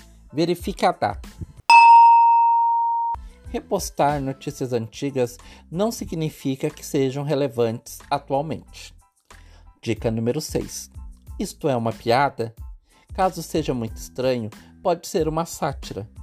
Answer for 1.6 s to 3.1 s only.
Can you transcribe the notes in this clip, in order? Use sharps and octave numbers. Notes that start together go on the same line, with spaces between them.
A#5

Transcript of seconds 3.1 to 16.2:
Repostar notícias antigas não significa que sejam relevantes atualmente. Dica número 6. Isto é uma piada? Caso seja muito estranho, pode ser uma sátira.